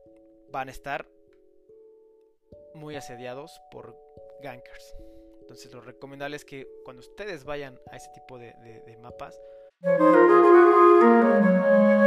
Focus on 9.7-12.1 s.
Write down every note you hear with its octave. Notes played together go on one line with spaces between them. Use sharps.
F3 C#5
D#4 C5
F4 A#4
F4 G#4
F4 G#4
F#4
G#4
F4
A#3 A#4
G#3 C#5
F#3 C#5
G#3